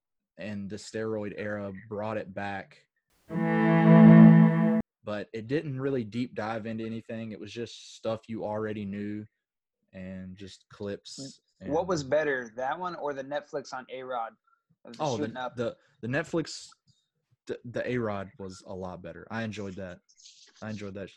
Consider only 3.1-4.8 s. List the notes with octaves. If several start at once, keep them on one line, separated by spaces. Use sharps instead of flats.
E3 A3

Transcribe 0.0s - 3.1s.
and the steroid era brought it back.